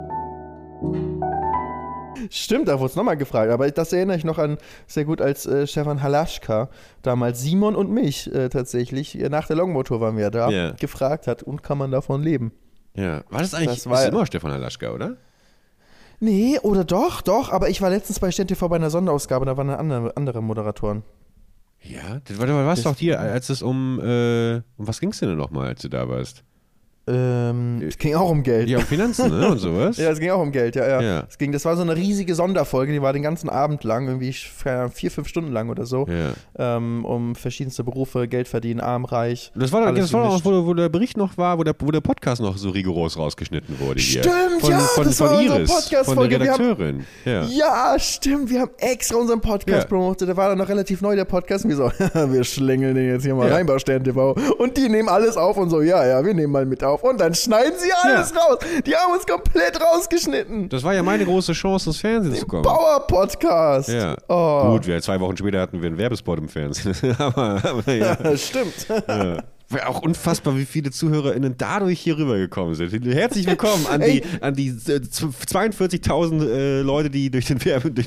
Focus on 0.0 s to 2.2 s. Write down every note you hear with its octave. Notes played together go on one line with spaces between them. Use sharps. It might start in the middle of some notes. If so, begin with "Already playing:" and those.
Already playing: D#2 D#3 F#3 E5 F#5
A5
D#2 D#3 F#3
F#5
G5
A5
B5